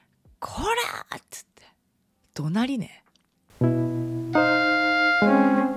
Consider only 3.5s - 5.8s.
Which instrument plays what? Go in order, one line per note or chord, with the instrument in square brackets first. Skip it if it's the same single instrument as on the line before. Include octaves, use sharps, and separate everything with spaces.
[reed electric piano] B2 E4
[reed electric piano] D#4 C5 [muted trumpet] F5
[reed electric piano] G#3 [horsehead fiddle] C4 C#4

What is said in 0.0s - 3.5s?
「こら!」っつって。怒鳴りね